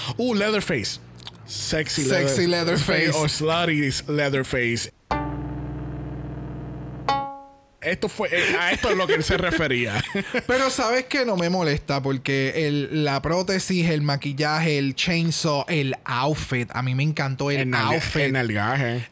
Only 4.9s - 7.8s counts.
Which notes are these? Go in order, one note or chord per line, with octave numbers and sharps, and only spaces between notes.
B1 D3 D4 G4
C#4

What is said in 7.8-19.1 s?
Esto fue, eh, a esto es lo que él se refería. Pero sabes que no me molesta porque el, la prótesis, el maquillaje, el chainsaw, el outfit. A mí me encantó el, el, outfit. el gaje.